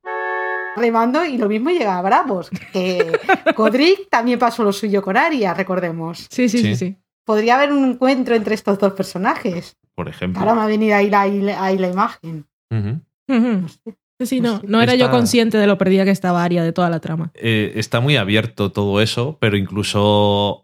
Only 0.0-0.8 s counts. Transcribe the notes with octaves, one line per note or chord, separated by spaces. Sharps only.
F#4 A4 C#5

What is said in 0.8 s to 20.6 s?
remando y lo mismo llega a Bravos. Que Godric también pasó lo suyo con Arya, recordemos. Sí, sí, sí, Sí. sí. Podría haber un encuentro entre estos dos personajes. Por ejemplo. Ahora me ha venido ahí la, ahí la- imagen. Ujú. Ujú. No sé. Sí, no, Sí. no era yo consciente de lo perdida que estaba Aria de toda la trama. Eh, está muy abierto todo eso, pero incluso